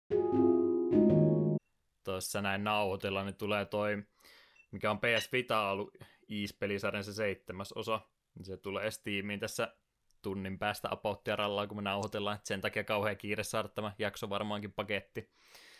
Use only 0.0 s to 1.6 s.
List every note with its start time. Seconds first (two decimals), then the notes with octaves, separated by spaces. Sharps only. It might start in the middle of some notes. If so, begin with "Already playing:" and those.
0.10 F4 F#4 G#4
0.32 C4 E4 F4
0.91 G#3 A3 C#4 D#4 F4 F#4
1.10 D#3 A#3 C#5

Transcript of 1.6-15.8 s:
tuossa näin nauhoitellaan, niin tulee toi, mikä on PS Vita ollut Ease-pelisarjan se seitsemäs osa. Se tulee Steamiin tässä tunnin päästä apauttia rallaa, kun me nauhoitellaan. Sen takia kauhean kiire saada tämä jakso varmaankin paketti.